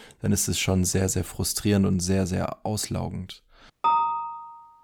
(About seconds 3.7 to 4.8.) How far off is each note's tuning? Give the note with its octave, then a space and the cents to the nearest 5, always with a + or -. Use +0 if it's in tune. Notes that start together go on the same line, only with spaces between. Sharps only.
A#5 -5 D#6 +0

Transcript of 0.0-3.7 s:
dann ist es schon sehr, sehr frustrierend und sehr, sehr auslaugend.